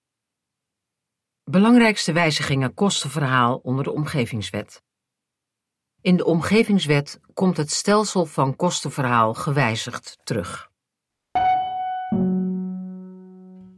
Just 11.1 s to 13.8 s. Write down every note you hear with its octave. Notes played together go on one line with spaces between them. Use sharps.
F#5
F#3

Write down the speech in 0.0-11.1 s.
Belangrijkste wijzigingen kostenverhaal onder de omgevingswet. In de omgevingswet komt het stelsel van kostenverhaal gewijzigd terug.